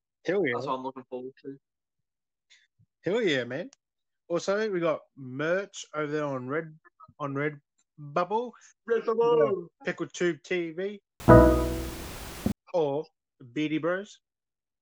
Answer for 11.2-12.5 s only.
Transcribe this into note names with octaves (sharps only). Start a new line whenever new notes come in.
B1 E4 B4 D#5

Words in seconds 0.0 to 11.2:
hell yeah, that's what I'm looking forward to. Hell yeah, man. Also, we got merch over there on Red on Red Bubble, Red Pickle Tube TV,